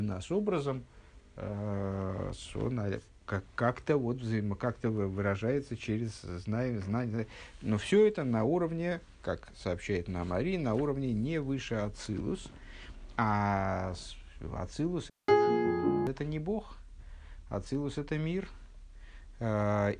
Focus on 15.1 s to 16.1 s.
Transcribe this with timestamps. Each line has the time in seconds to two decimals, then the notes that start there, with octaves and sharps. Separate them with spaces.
15.28 A#2 G#4
15.46 F3 A#3
15.65 F2
15.83 D3 F3 G#3 D4